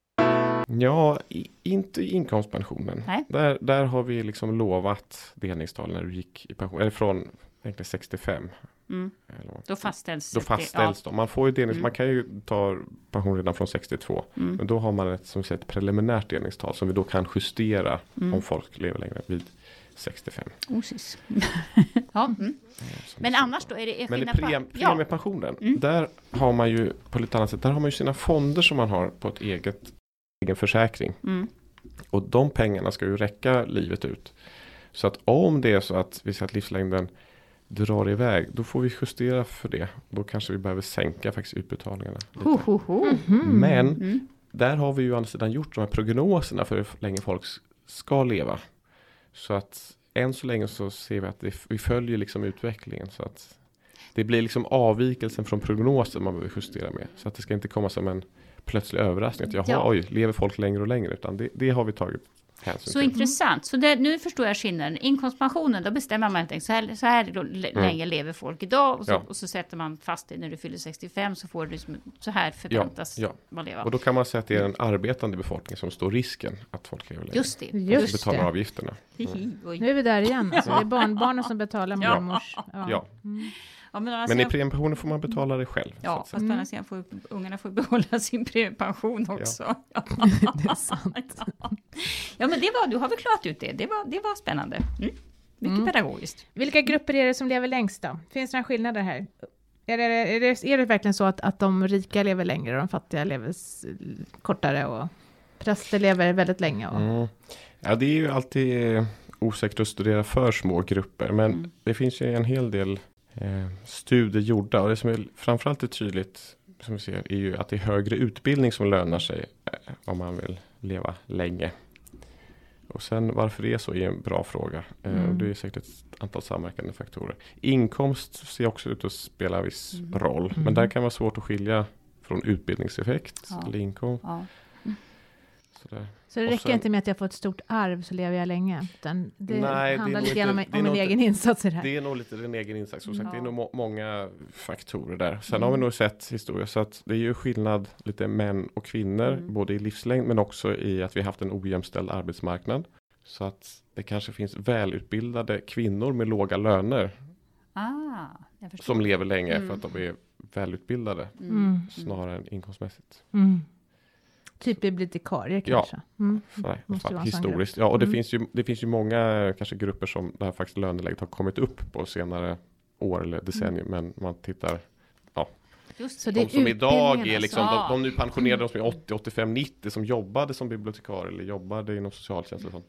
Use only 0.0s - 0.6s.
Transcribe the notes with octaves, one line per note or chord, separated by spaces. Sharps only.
B2 A3 E4